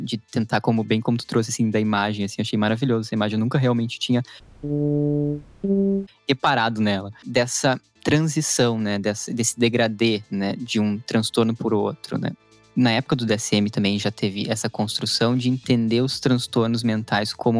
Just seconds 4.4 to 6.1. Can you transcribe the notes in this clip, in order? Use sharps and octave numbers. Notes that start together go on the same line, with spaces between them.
D3
G3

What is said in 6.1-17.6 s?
reparado nela. Dessa transição, né? Desse, desse degradê, né? De um transtorno por outro, né? Na época do DSM também já teve essa construção de entender os transtornos mentais como